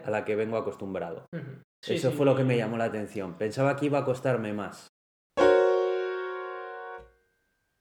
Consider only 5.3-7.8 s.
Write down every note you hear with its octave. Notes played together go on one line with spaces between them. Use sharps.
F#4 A#4 C5 C#5